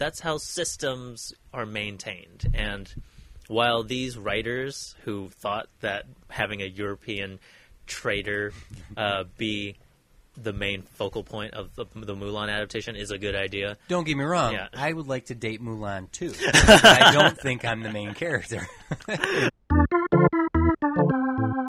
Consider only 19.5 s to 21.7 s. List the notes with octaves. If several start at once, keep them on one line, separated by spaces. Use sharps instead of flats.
E2 D4
F4
D3 F3 F4
E4
E2 E4
D4
D3 F3
C4
A2